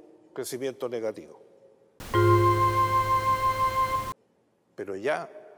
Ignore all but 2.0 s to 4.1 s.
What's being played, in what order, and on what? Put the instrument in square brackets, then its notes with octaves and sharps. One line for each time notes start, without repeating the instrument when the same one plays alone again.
[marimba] G#2 F4 [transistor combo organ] C5 C6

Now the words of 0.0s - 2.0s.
crecimiento negativo.